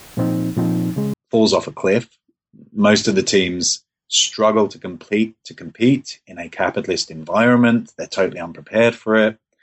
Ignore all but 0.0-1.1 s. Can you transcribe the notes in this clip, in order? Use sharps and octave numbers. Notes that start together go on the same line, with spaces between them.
A#2 F3 C4 D#4
A#2 F3 C4 D#4
C#3 G#3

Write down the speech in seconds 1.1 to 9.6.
falls off a cliff. Most of the teams struggle to compete to compete in a capitalist environment. They're totally unprepared for it.